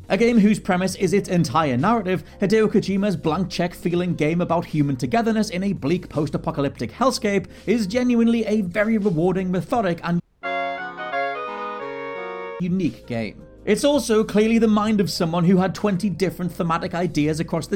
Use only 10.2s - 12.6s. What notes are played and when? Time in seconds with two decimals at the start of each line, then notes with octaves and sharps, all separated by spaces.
10.43 F#2 C#5 F5
10.77 C#3 F3 B3 F#5
10.98 D#5 F#5
11.12 C#3 C#5 F5
11.35 B4 D#5
11.46 G#3 B3 D#4
11.57 B4 D#5
11.80 C#3 A#4 C#5
12.15 F#3 B3 F4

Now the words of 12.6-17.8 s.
unique game. It's also clearly the mind of someone who had 20 different thematic ideas across the